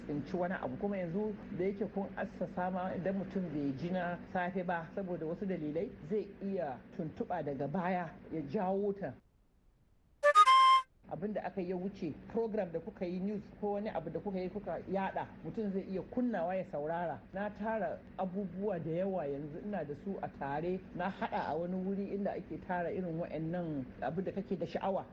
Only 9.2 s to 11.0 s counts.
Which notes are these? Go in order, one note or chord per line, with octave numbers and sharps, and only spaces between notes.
D5
D#6
C6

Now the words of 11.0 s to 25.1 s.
Abinda aka yi wuce program da kuka yi news ko wani abu da kuka yi kuka yada mutum zai iya kunnawa ya saurara. Na tara abubuwa da yawa yanzu ina da su a tare. Na hada a wani wuri inda ake tara irin wa'annan abu da kake da sha'awa.